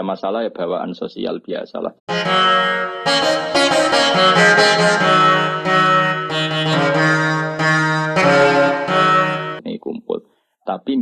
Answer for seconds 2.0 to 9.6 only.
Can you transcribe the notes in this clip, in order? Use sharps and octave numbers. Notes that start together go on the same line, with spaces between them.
F3 G#3
F#3 A#3
A#3 C#4
C4 D#4
C#4 F4
C4 D#4
A#3 C#4
F#3 A#3
F3 G#3
G#3 C4
F3 G#3
D#3 F#3
D#3 F#3
D#3
D#3
D#3
C#3 F3
D#3
D#3
F#3
C#3 F3
D#3 F#3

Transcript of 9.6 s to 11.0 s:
ini kumpul. Tapi